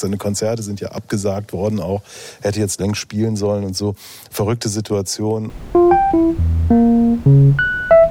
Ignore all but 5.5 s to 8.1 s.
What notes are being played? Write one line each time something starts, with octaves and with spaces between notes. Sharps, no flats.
F4
G5
E4
E2
A#3
C#3
F#6
E5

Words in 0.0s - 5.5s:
Seine Konzerte sind ja abgesagt worden auch. Er hätte jetzt längst spielen sollen und so. Verrückte Situation.